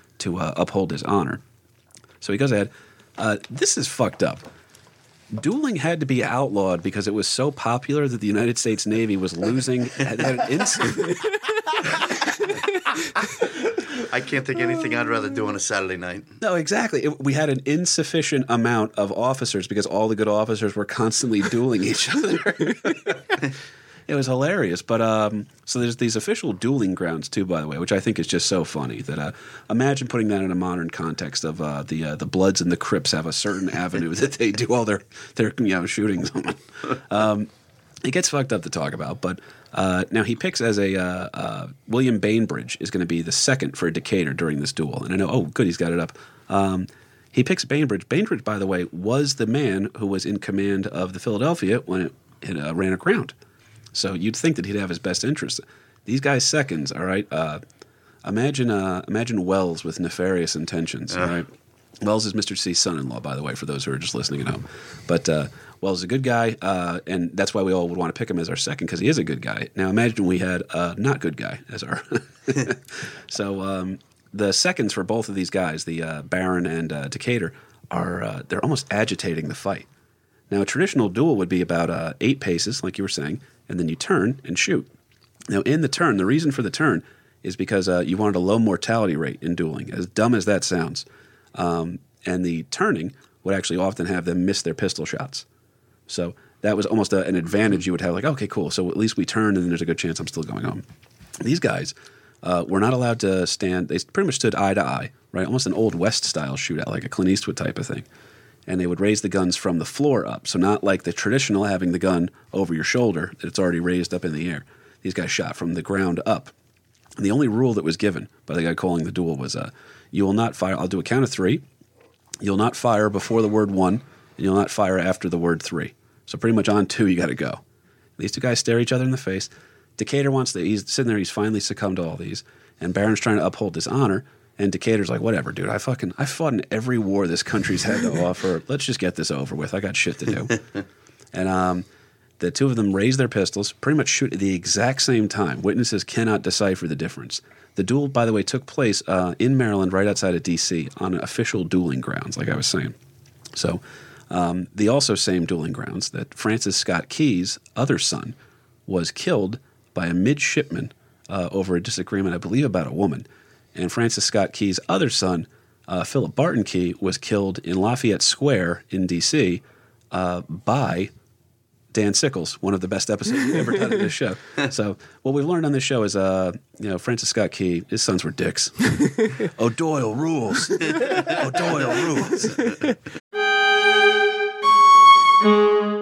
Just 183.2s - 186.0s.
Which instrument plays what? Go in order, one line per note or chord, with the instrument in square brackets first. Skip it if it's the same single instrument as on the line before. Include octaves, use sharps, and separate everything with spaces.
[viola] G#4 G5
C#6
G#3